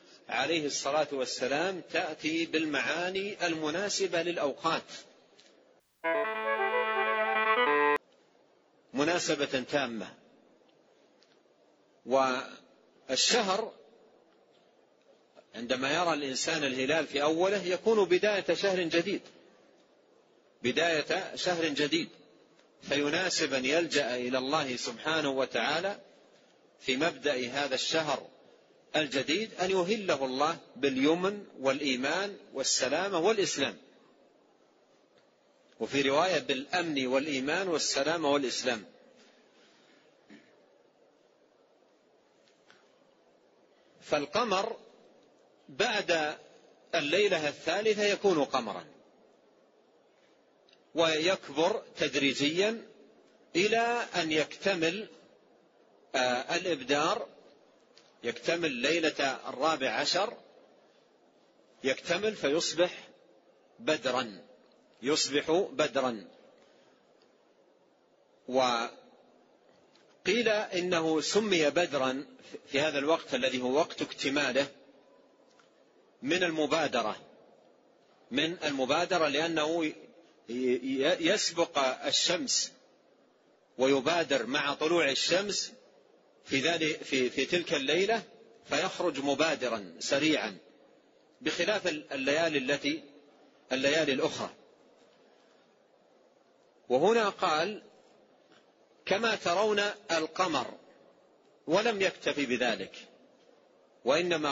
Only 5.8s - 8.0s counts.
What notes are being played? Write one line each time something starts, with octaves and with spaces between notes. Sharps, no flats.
E3 E5
D3
A3
A3
C#5
G4
B4
A4
G4
C#5
E5
G5
A3
A3 C#6
B3 B5
D3 A5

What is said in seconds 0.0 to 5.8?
عليه الصلاة والسلام تأتي بالمعاني المناسبة للأوقات.